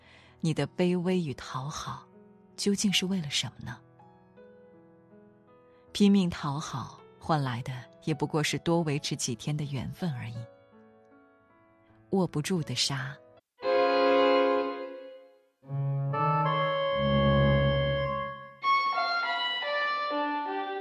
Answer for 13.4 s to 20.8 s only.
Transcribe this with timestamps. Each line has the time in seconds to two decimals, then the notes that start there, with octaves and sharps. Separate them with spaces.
13.62 C#4 F4 G#4 B4 C5
15.65 C#3
16.13 D#3 A4 D5
16.45 C#5 C6
16.90 F1 C#2
18.63 C#6
18.94 F5
19.25 B5
19.64 D5
20.12 D4
20.47 G4